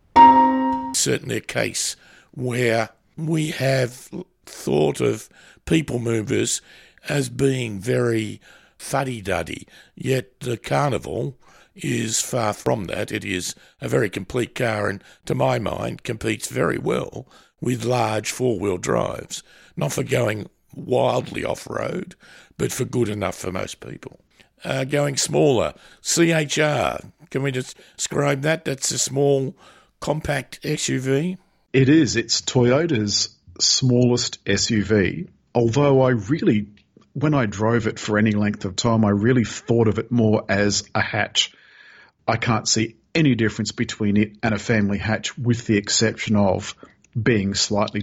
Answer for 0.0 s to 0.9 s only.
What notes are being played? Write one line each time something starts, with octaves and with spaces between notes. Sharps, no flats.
C4 A#5